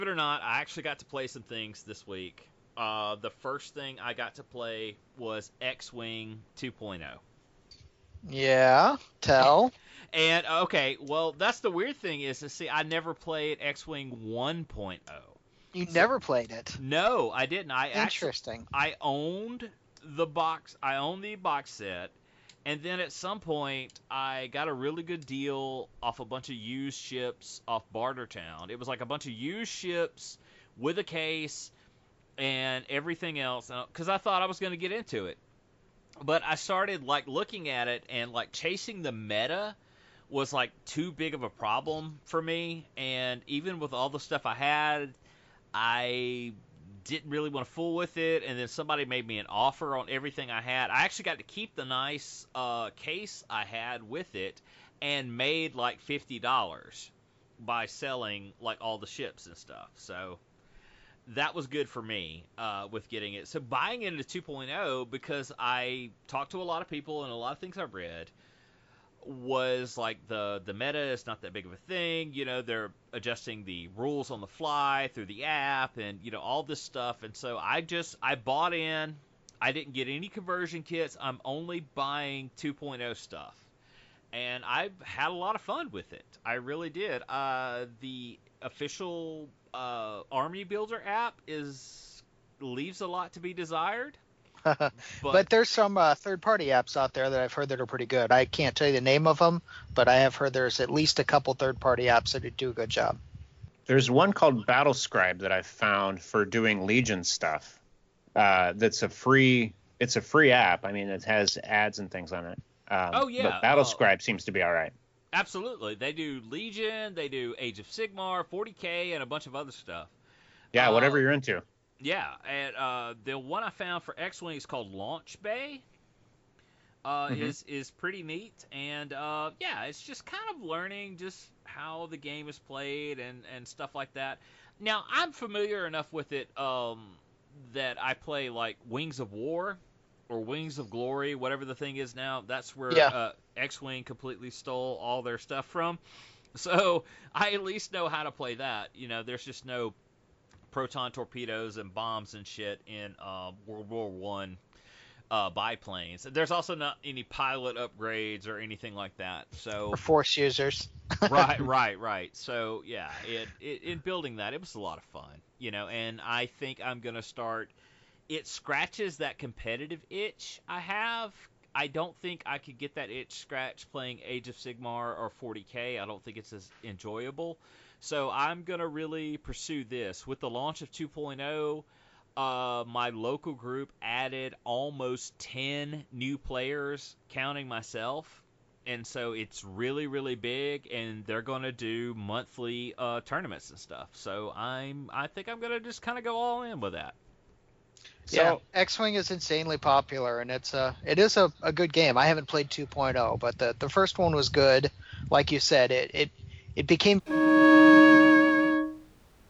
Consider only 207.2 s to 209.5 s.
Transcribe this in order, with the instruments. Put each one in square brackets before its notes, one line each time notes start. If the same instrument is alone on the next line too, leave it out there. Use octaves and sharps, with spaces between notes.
[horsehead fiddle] D#4 C#5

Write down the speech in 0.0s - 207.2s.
it or not, I actually got to play some things this week. Uh, the first thing I got to play was X-wing 2.0. Yeah, tell. And okay, well, that's the weird thing is to see I never played X-wing 1.0. You never played it. No, I didn't. I actually Interesting. I owned the box. I owned the box set, and then at some point I got a really good deal off a bunch of used ships off Bartertown. It was like a bunch of used ships with a case and everything else because I thought I was going to get into it. But I started like looking at it and like chasing the meta was like too big of a problem for me and even with all the stuff I had I didn't really want to fool with it, and then somebody made me an offer on everything I had. I actually got to keep the nice uh, case I had with it, and made like fifty dollars by selling like all the ships and stuff. So that was good for me uh, with getting it. So buying into 2.0 because I talked to a lot of people and a lot of things I've read was like the the meta is not that big of a thing. You know, they're adjusting the rules on the fly through the app and you know all this stuff. And so I just I bought in. I didn't get any conversion kits. I'm only buying 2.0 stuff. And I've had a lot of fun with it. I really did. Uh, the official uh, Army Builder app is leaves a lot to be desired. But, there's some uh, third-party apps out there that I've heard that are pretty good. I can't tell you the name of them, but I have heard there's at least a couple third-party apps that do a good job. There's one called Battlescribe that I found for doing Legion stuff. Uh, that's a free. It's a free app. I mean, it has ads and things on it. Um, Oh, yeah. But Battlescribe seems to be all right. Absolutely. They do Legion, they do Age of Sigmar, 40K, and a bunch of other stuff. Yeah, Uh, whatever you're into. Yeah, and uh, the one I found for X-wing is called Launch Bay. Uh, Mhm. is is pretty neat, and uh, yeah, it's just kind of learning just how the game is played and and stuff like that. Now I'm familiar enough with it um, that I play like Wings of War or Wings of Glory, whatever the thing is now. That's where Yeah. uh, X-wing completely stole all their stuff from. So I at least know how to play that. You know, there's just no proton torpedoes and bombs and shit in uh, World War One. uh, biplanes. There's also not any pilot upgrades or anything like that. So For force users. right, right, right. So yeah, it, it in building that, it was a lot of fun, you know. And I think I'm gonna start. It scratches that competitive itch I have. I don't think I could get that itch scratch playing Age of Sigmar or 40k. I don't think it's as enjoyable. So I'm gonna really pursue this with the launch of 2.0. Uh, my local group added almost 10 new players, counting myself and so it's really really big and they're going to do monthly uh, tournaments and stuff so i'm i think i'm going to just kind of go all in with that So yeah, X-wing is insanely popular, and it's a it is a, a good game. I haven't played 2.0, but the the first one was good. Like you said, it it it became